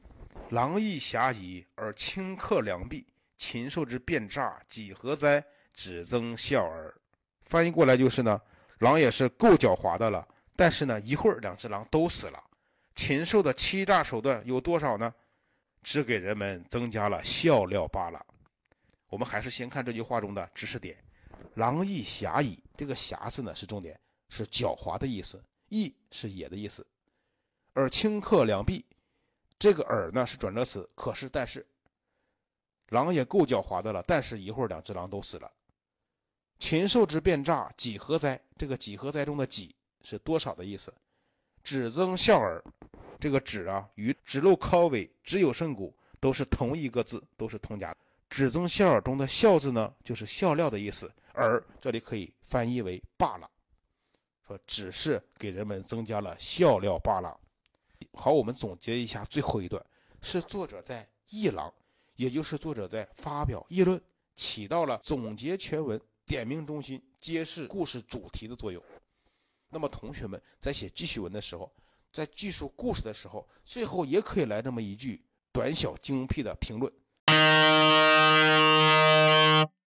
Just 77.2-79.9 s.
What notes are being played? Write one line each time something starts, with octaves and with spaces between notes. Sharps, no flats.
D#3 D#4